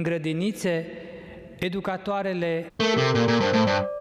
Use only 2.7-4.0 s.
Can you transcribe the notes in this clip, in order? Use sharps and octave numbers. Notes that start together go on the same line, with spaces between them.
A3 A#4
G4
C3 A4
A#2 A#4
A#2
G2 C5
A2
G2 D5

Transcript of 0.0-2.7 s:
grădinițe, educatoarele